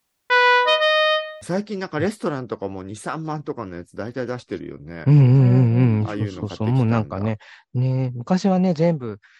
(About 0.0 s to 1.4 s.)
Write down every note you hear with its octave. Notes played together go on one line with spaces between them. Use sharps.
B4
D#5
D#5